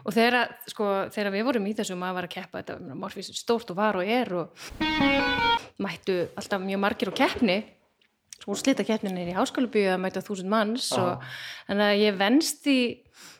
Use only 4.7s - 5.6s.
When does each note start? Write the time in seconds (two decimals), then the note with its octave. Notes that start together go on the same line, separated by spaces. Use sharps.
4.82 D#4
5.01 C#4
5.19 B4
5.39 A#4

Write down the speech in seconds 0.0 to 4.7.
og þegar, sko, þegar við vorum í þessu maður var að keppa, þetta morfís stórt og var og er og